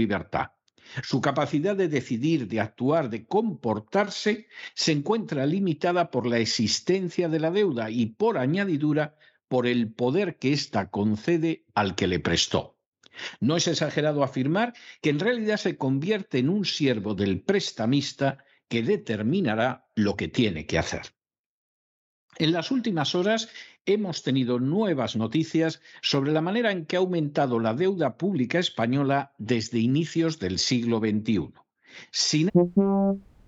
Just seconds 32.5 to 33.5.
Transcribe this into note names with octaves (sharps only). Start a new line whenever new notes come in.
F3
G3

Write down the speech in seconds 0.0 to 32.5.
libertad. Su capacidad de decidir, de actuar, de comportarse se encuentra limitada por la existencia de la deuda y por añadidura por el poder que ésta concede al que le prestó. No es exagerado afirmar que en realidad se convierte en un siervo del prestamista que determinará lo que tiene que hacer. En las últimas horas hemos tenido nuevas noticias sobre la manera en que ha aumentado la deuda pública española desde inicios del siglo XXI. Sin